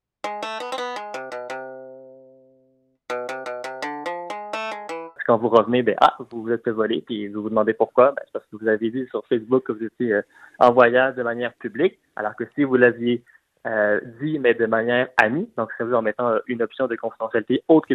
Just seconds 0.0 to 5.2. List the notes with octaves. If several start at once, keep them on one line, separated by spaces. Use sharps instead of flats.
G#3
A3
B3
C4
B3
G#3
C3
B2
C3
B2
C3
B2
C3
D3
F3
G#3
A3
G#3
E3